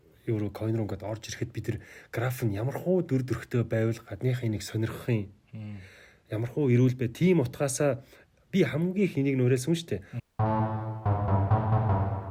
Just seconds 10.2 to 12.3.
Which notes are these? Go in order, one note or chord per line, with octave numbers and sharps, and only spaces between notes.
A2
G#2
G2
A2
A2
G2